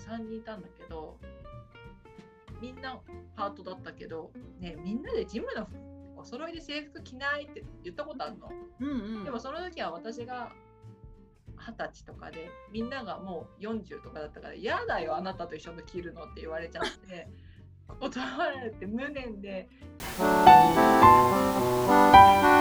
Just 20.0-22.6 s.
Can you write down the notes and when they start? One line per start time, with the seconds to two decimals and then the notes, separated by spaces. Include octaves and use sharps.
20.18 F#3 A3 D4
20.46 E3 F#5 A5
20.75 A3 C4 E4 G4
21.02 B2 A5 C6
21.30 G3 C4
21.58 B2
21.86 G3 B3 D4
22.13 G3 G5 B5
22.42 D4 F#4